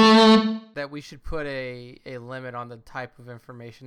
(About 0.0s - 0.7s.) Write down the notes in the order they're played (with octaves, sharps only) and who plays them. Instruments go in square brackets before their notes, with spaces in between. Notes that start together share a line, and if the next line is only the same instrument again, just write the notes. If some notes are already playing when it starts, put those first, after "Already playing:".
Already playing: [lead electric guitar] A3